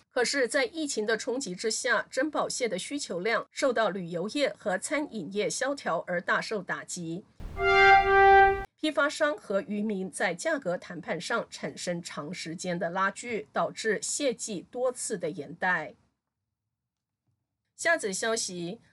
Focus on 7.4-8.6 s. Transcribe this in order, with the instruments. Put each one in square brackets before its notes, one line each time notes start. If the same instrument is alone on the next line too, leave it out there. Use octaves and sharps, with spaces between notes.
[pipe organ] G4 F5
G4